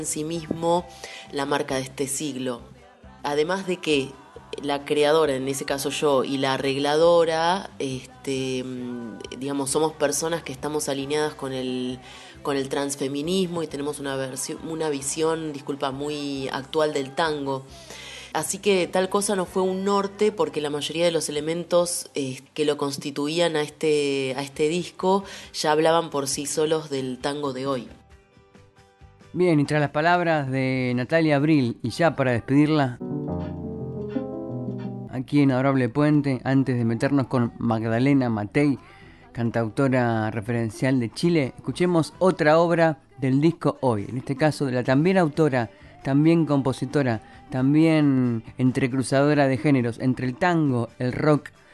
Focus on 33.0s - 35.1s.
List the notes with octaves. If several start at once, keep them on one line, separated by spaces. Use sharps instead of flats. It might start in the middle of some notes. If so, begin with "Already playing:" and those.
Already playing: D3 F#3 B3
D3
F2
F2
A3
C3
G#3
C4
E4
B2
G3
G3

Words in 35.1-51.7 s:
aquí en Adorable Puente, antes de meternos con Magdalena Matei, cantautora referencial de Chile, escuchemos otra obra del disco Hoy, en este caso de la también autora, también compositora, también entrecruzadora de géneros, entre el tango, el rock,